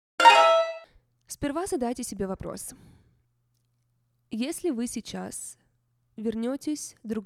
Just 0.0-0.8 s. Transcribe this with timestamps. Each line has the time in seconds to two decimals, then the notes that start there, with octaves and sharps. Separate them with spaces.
0.20 F5
0.25 A#5
0.30 G#4
0.35 E5